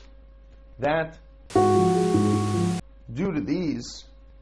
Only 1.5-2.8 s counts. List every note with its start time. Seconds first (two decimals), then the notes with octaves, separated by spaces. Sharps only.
1.55 G#2 F#4
1.75 F3
1.95 G#3
2.14 G#2
2.33 G#2
2.54 F3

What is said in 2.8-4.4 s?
due to these,